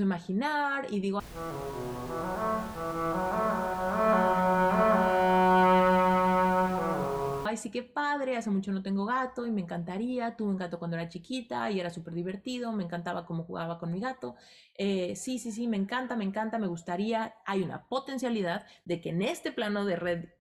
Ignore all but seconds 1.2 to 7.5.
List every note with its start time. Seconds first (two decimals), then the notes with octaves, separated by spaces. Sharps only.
1.32 E3
1.52 C#3
1.72 B2
1.92 B2
2.07 E3
2.23 F#3
2.37 A3
2.73 E3
2.93 E3
3.14 F#3
3.33 A3
3.53 F#3
3.74 F#3
3.94 A3
4.13 F#3
4.34 F#3
4.55 F#3
4.74 A3
4.95 F#3
6.68 F#3
6.77 E3
6.97 C#3
7.18 C#3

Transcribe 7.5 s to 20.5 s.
ay, sí, qué padre, hace mucho no tengo gato y me encantaría, tuve un gato cuando era chiquita y era súper divertido, me encantaba cómo jugaba con mi gato, eh, sí, sí, sí, me encanta, me encanta, me gustaría, hay una potencialidad de que en este plano de red